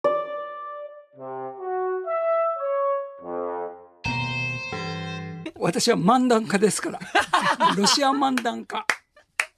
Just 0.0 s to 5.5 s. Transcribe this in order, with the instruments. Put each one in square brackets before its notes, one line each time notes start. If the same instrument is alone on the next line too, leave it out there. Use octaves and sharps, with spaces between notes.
[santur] D5
[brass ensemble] C3
F#4
E5
C#5
F2
[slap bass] D#1 B2 A#3 [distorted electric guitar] C5 [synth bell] A#5
[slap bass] G2 [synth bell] E3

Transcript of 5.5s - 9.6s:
私は漫談家ですから。ロシア漫談家。